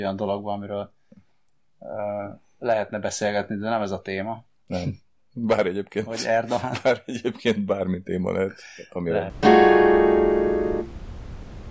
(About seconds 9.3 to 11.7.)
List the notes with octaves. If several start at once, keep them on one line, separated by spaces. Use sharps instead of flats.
G3 A3 D#4 F4 F#4 G#4